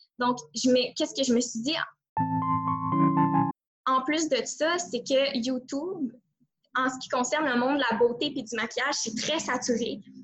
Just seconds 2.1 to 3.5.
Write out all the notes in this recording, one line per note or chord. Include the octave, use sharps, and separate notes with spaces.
A2 E3 C4 A5
C6
C#6
D#3 F#3 C#4 E4 C6
A5
G#5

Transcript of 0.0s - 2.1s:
Donc, qu'est-ce que je me suis dit?